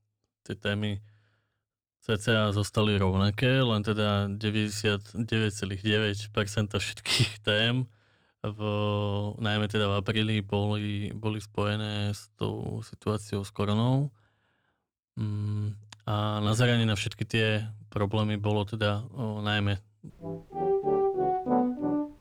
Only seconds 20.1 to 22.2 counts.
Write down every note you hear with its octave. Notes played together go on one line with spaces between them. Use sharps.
G2 E3
E2 D3 F#3 G4
D2 D3 F#3 G4
C#2 C#3 E3 F#4
D2 D3 F#3 B3
E2 B2 F#3 D4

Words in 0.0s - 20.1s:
tie témy cca zostali rovnaké, len teda 99,9% všetkých tém v, najmä teda v apríli boli, boli spojené s tou situáciou s koronou. Mm, a nazeranie na všetky tie problémy bolo teda o, najmä